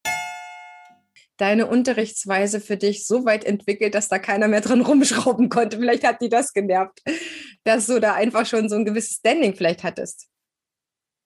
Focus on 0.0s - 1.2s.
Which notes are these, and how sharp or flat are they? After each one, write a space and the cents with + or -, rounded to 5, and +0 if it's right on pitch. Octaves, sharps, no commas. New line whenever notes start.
F5 +45 A5 -20